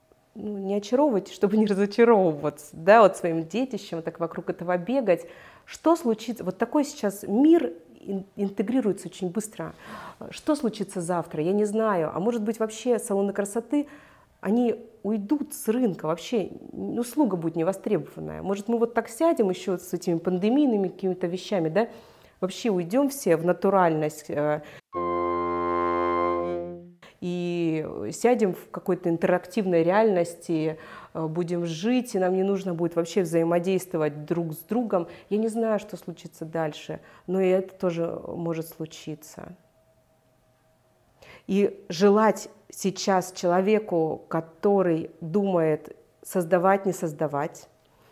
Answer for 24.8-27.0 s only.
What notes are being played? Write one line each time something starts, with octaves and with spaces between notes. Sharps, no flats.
F2 F3 C6